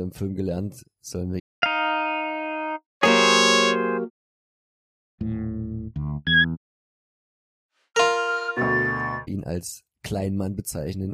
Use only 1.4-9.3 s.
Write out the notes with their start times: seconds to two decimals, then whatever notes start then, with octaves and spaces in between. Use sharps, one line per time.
1.63 D#4 F5
3.03 F#3 A#3 G4 G#4 C5 C#5
5.21 D#1 A2
5.96 D2
6.27 E2 G#6
7.96 F4 A#4 F6
8.57 D2 B2 A6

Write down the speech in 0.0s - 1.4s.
im Film gelernt, sollen wir